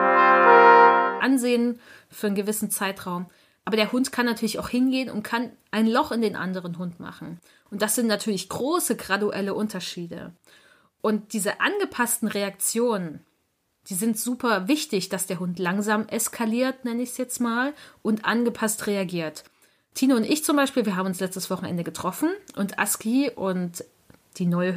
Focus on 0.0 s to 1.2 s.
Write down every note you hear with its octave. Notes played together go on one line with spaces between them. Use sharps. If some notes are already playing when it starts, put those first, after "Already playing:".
Already playing: G3 C4 F4
C5
A#4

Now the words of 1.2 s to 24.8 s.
ansehen für einen gewissen Zeitraum. Aber der Hund kann natürlich auch hingehen und kann ein Loch in den anderen Hund machen. Und das sind natürlich große graduelle Unterschiede. Und diese angepassten Reaktionen, die sind super wichtig, dass der Hund langsam eskaliert, nenne ich es jetzt mal, und angepasst reagiert. Tino und ich zum Beispiel, wir haben uns letztes Wochenende getroffen und Aski und die neue